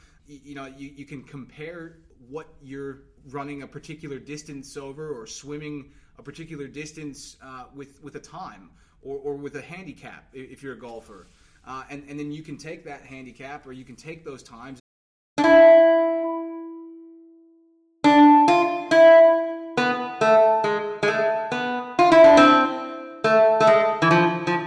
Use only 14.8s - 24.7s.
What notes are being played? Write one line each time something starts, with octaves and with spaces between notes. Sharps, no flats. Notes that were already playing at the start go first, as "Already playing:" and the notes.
D4
E4
D4
F4
E4
B3
A3
G#3
G#3
A3
B3
F4
E4
D4
C4
A3
A3
G#3
E3
F3
F3